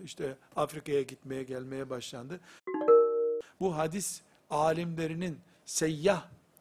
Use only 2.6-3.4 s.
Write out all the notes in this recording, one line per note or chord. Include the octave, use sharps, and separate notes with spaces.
F#4
D#4
D5
A#4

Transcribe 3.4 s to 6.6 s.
Bu hadis alimlerinin seyyah